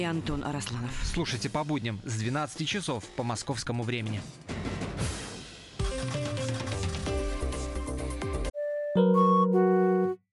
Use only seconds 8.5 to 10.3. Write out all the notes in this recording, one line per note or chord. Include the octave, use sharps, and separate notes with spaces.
D5
F#3 A#4 B4
C#6
F#4